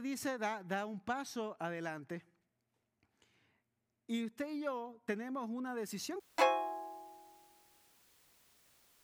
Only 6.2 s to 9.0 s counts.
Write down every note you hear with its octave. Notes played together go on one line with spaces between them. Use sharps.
E4 F#4 C5 G#5